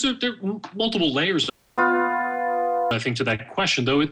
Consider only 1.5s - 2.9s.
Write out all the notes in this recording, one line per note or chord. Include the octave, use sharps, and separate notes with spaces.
B3 F4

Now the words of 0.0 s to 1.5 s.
a, there are multiple layers,